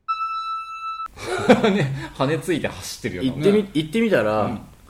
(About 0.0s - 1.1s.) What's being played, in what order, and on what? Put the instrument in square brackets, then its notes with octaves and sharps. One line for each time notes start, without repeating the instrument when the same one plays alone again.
[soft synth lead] E6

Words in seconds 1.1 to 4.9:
ね羽ついて走ってるような。行ってみ行ってみたら、